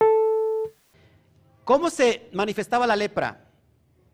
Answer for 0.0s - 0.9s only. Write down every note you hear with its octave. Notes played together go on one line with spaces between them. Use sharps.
A4